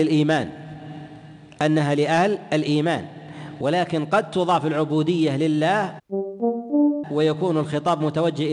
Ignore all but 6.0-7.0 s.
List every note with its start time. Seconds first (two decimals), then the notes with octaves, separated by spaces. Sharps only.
6.12 G3
6.42 A#3
6.71 D4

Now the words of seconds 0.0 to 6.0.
الإيمان أنها لأهل الإيمان ولكن قد تضاف العبودية لله